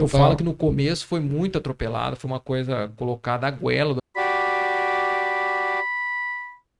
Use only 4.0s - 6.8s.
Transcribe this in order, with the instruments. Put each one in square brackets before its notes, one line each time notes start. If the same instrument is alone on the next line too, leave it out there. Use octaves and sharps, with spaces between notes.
[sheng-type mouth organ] F#4 G4 D5 [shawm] B5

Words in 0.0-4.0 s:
Eu falo que no começo foi muito atropelado, foi uma coisa colocada à goela do